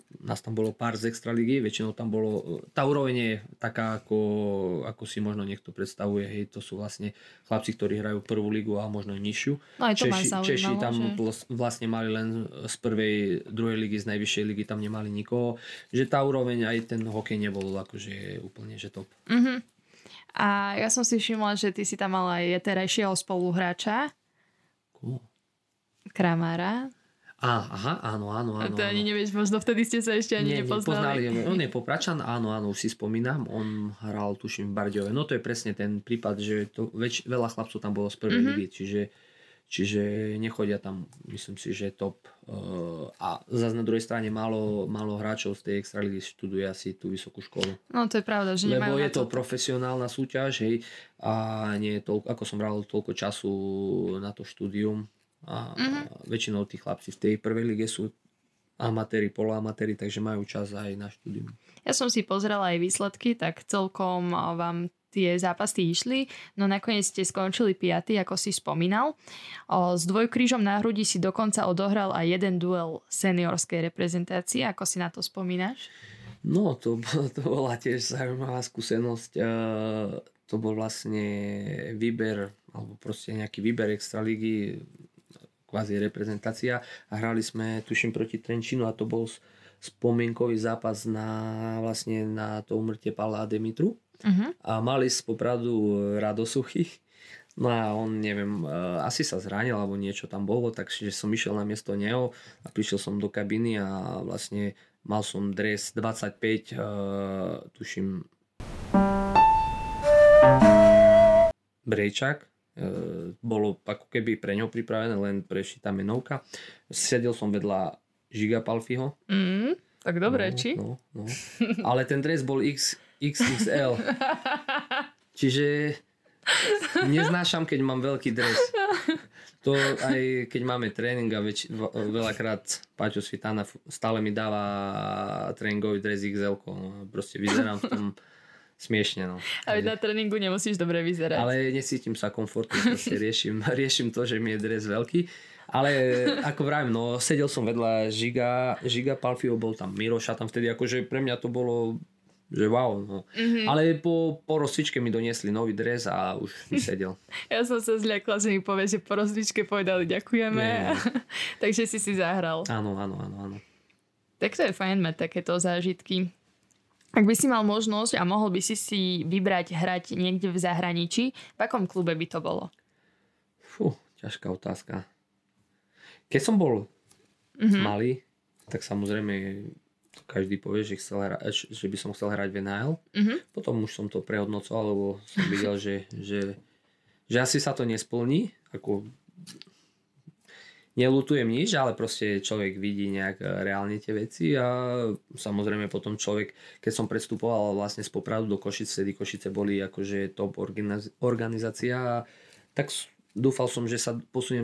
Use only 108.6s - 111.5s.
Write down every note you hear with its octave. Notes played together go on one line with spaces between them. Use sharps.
G3
A5
D5
C3
G#2 E5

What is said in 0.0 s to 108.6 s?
nás tam bolo pár z extraligy, väčšinou tam bolo, tá úroveň je taká, ako, ako si možno niekto predstavuje, hej, to sú vlastne chlapci, ktorí hrajú prvú ligu a možno nižšiu. No aj to Češi, Češi tam že... vlastne mali len z prvej, druhej ligy, z najvyššej ligy tam nemali nikoho, že tá úroveň aj ten hokej nebol akože úplne, že top. Uh-huh. A ja som si všimla, že ty si tam mal aj terajšieho spoluhráča. Cool. Kramára. Á, aha, áno, áno, áno. A to ani nevieš, možno vtedy ste sa ešte ani Nie, nepoznali. nepoznali. On je popračan, áno, áno, už si spomínam. On hral, tuším, v Bardiove. No to je presne ten prípad, že to väč, veľa chlapcov tam bolo z prvej mm-hmm. ligy, čiže, čiže nechodia tam, myslím si, že top. Uh, a zase na druhej strane málo, málo hráčov z tej extraligy študuje asi tú vysokú školu. No to je pravda, že Lebo je to, to profesionálna súťaž, hej, a nie je toľko, ako som bral toľko času na to štúdium, a uh-huh. väčšinou tí chlapci v tej prvej lige sú amatéri, poloamatéri, takže majú čas aj na štúdium. Ja som si pozrela aj výsledky, tak celkom vám tie zápasy išli, no nakoniec ste skončili piaty, ako si spomínal. O, s dvojkrížom na hrudi si dokonca odohral aj jeden duel seniorskej reprezentácie, ako si na to spomínaš? No, to, to bola tiež zaujímavá skúsenosť. E, to bol vlastne výber, alebo proste nejaký výber extraligy kvázi reprezentácia a hrali sme, tuším, proti Trenčinu a to bol spomienkový zápas na, vlastne na to umrtie Pavla Demitru. Uh-huh. A mali z Popradu Radosuchy. No a on, neviem, e, asi sa zranil alebo niečo tam bolo, takže som išiel na miesto neho a prišiel som do kabiny a vlastne mal som dres 25, uh, tuším,